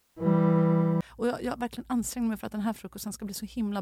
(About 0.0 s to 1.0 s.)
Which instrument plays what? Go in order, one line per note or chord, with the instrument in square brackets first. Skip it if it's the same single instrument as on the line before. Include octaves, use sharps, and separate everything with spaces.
[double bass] E3 G3